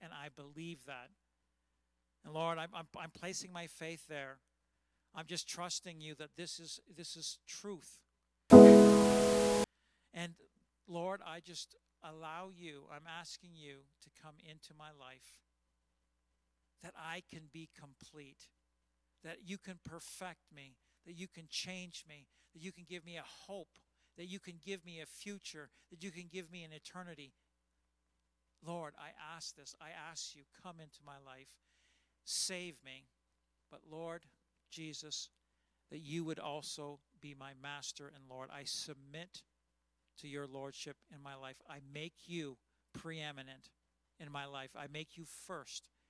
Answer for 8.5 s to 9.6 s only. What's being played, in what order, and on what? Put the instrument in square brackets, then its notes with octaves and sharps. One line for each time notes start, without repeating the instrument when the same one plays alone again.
[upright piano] G#3 B3 E4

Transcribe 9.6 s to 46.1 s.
And Lord, I just allow you, I'm asking you to come into my life that I can be complete, that you can perfect me, that you can change me, that you can give me a hope, that you can give me a future, that you can give me an eternity. Lord, I ask this. I ask you, come into my life, save me. But Lord Jesus, that you would also be my master and Lord. I submit to your lordship in my life. I make you preeminent in my life. I make you first